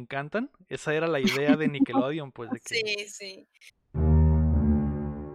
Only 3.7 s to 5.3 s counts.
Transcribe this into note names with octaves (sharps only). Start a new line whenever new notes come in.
D#2
D2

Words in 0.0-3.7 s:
encantan. Esa era la idea de Nickelodeon, pues de que Sí, sí.